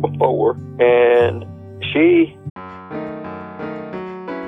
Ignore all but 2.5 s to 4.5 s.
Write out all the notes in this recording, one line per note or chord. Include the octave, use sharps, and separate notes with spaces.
F#2
D#3 A3 D#4
F#2
D#3 A3 D#4
F#3
C#4 E4 B4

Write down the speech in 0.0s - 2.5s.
before, and she